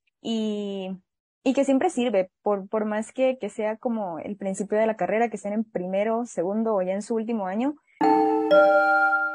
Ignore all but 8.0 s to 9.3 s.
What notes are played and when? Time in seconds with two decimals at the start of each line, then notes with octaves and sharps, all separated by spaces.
8.01 D#4 A4 G5 A5
8.51 D5 G5 F6